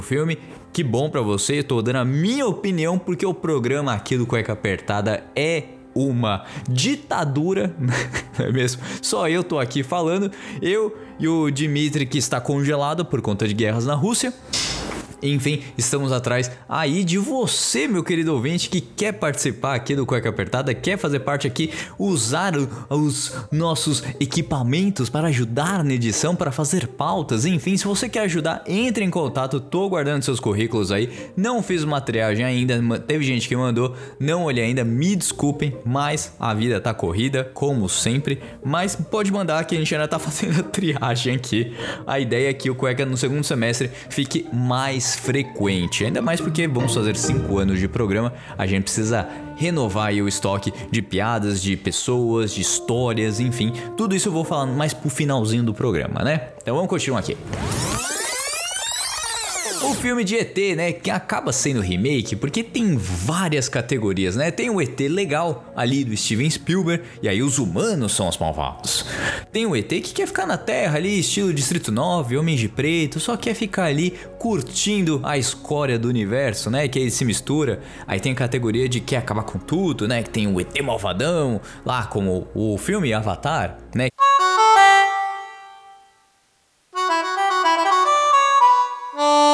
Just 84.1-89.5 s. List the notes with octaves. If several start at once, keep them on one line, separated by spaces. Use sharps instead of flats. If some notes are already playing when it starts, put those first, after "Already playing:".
C#5
F#4
A4
G4
F#4
E4
F#4
G4
F#4
E4
E4
G4
F#4
D5
C#5
B4
D4